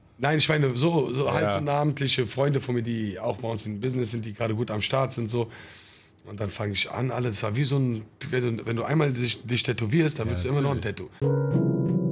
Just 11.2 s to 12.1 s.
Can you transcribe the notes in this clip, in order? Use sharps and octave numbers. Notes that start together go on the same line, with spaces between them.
C#3 C#4 D4 A#4 B4
C3 D#3 F3 G3 B3 E4
E3 F#3